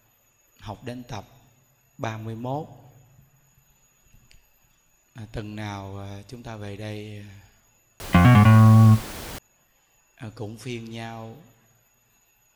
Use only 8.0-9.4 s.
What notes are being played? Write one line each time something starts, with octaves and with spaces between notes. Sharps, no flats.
F2
B2
G#2
A2